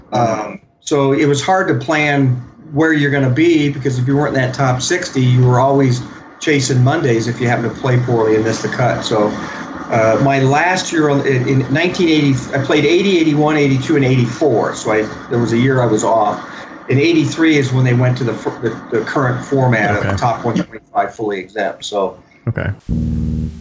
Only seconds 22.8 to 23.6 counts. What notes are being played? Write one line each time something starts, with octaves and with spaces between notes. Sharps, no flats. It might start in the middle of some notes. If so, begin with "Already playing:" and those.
A#1 D#2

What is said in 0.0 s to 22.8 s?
Um, so it was hard to plan where you're going to be because if you weren't in that top 60, you were always chasing Mondays if you happened to play poorly and miss the cut. So uh, my last year in, in 1980, I played 80, 81, 82, and 84. So I, there was a year I was off. In 83 is when they went to the, the, the current format Okay. of top 125 fully exempt. So Okay.